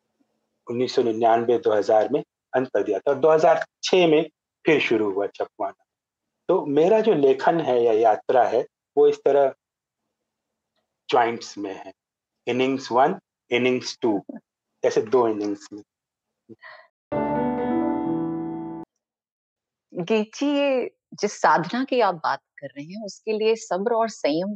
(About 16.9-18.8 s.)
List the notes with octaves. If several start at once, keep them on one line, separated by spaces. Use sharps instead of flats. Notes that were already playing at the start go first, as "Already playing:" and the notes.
D2 D3 D4
D4
B3
B3
E4
D4
E3 E4